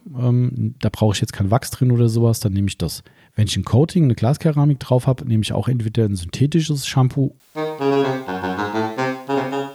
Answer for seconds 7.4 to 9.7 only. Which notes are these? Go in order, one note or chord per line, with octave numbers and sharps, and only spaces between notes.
D#3
C#3
C#3
C3
F#2
F#2
G#2
A2
C3
C#3
C3
C#3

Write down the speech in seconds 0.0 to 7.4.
Ähm, da brauche ich jetzt kein Wachs drin oder sowas, dann nehme ich das. Wenn ich ein Coating, eine Glaskeramik drauf habe, nehme ich auch entweder ein synthetisches Shampoo